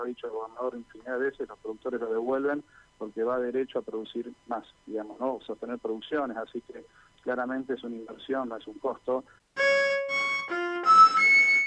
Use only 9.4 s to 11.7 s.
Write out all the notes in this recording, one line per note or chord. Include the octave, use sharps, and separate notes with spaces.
C#5
C#6
F4
E6
C#7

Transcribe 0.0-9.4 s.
dicho el gobernador infinidad de veces, los productores lo devuelven porque va derecho a producir más, digamos, ¿no? Sostener producciones, así que claramente es una inversión, no es un costo,